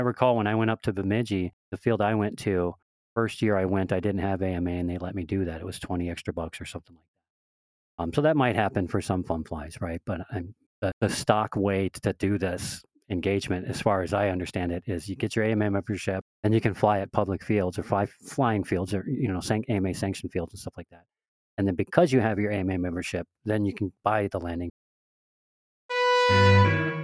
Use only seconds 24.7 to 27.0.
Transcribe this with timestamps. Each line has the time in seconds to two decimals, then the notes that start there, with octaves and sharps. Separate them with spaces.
25.91 B4
26.29 G2 B3 F#4
26.65 D#3 E4 A#4 C#5